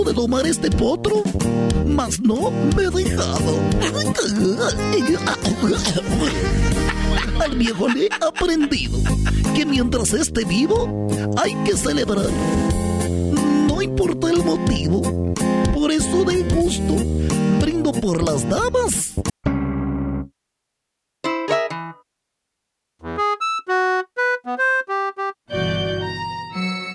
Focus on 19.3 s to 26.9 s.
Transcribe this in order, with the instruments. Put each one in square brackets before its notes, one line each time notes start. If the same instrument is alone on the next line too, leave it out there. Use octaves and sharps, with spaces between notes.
[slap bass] C#2 C3 G3 C#4
[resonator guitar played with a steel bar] E4 C5
G#4 A#4 C#5 E5
E3
[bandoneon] E2
G#4
E6
F#4
B4
B3
C5
G4
G4
[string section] G1 B2 E3 F#4 D5 G6
A#5
F#3 E6 C#7